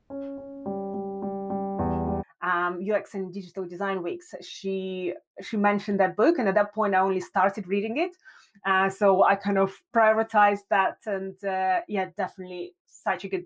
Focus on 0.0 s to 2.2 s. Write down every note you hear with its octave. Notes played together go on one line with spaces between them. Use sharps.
C#4
C#4
G3
G3
G3
G3
E2
G3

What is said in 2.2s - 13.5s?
um, UX and digital design weeks, she she mentioned that book, and at that point, I only started reading it. Uh, so I kind of prioritized that, and uh, yeah, definitely such a good